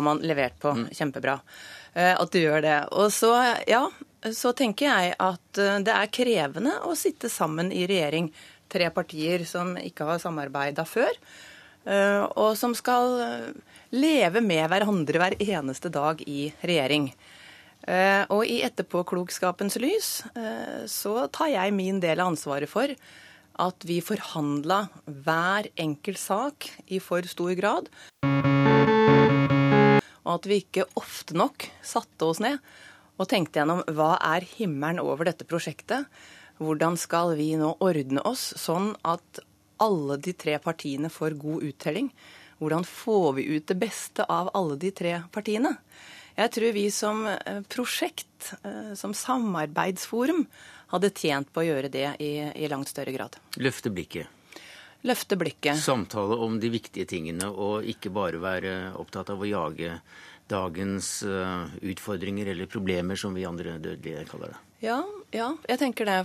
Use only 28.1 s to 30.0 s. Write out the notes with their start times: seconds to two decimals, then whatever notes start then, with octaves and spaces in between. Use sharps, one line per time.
28.23 C#3
28.44 C#3
28.66 A3
28.87 A3
29.07 C#3
29.29 C#3
29.50 C#3
29.72 G#3